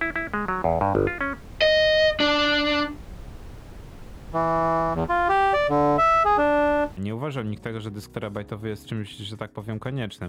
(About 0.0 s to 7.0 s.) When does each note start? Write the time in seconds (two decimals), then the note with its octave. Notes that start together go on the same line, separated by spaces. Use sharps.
0.01 E4
0.16 E4
0.34 G#3
0.48 F#3
0.64 E2
0.81 G2
0.95 G1
1.07 F4
1.21 C#4
1.62 D#5
2.20 D4
4.34 E3
4.94 E2
5.09 F4
5.29 G4
5.53 D5
5.70 D3
5.98 E5
6.25 G#4
6.38 D4